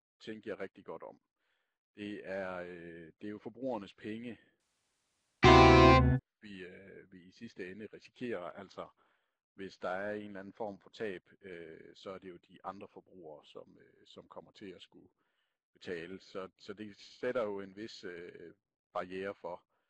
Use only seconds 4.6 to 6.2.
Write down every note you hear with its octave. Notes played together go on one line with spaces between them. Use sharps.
D2 C3 B3 E4 F#4 G4 C5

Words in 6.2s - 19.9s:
vi, øh, vi i sidste ende risikerer. Altså, hvis der er en eller anden form for tab, øh, så er det jo de andre forbrugere, som, øh, som kommer til at skulle betale. Så, så det sætter jo en vis øh, barriere for,